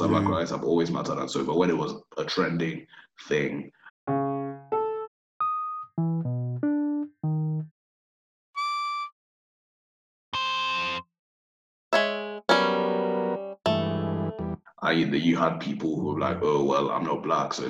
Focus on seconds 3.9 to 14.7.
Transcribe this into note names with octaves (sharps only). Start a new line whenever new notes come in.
C#3
A4
D#6
E3
B2
D4
D#3
D6
F2 C5
G#3 C#5 E5
F#3 G3 B3 C#4 A#4
G2 E3 G#3 A3
E2 G3